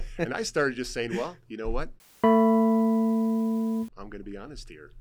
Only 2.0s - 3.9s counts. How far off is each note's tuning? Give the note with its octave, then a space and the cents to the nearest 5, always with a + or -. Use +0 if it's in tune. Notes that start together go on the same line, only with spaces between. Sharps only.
A3 +30 B5 +0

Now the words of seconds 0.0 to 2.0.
and I started just saying, well, you know what?